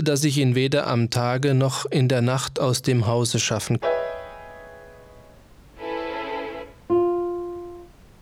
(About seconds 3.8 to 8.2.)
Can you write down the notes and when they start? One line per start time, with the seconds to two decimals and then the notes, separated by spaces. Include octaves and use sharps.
3.82 G#4 B4 C#5 D#5 E5 G5
5.78 C#4 E4 G#4 A4 B4 C5
6.90 F4